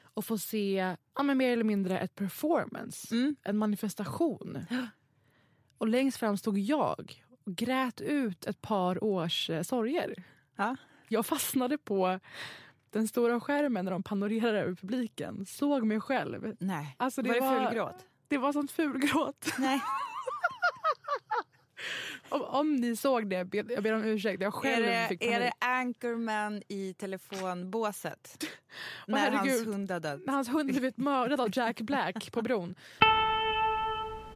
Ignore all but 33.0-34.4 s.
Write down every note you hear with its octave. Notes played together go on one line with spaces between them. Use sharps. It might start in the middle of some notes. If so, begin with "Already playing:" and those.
A4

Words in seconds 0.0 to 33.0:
och får se ja, men mer eller mindre ett performance. En manifestation. Och längst fram stod jag och grät ut ett par års eh, sorger. Ja. Jag fastnade på den stora skärmen när de panorerar över publiken. Såg mig själv. Nej, Alltså, det var det var- fulgråt? Det var sånt fulgråt. Nej. Om, om ni såg det, jag ber om ursäkt. Jag Är själv det, fick är panik. det Anchorman i telefonbåset? När hans herregud. hund har dött? När hans hund blivit mördad av Jack Black på bron.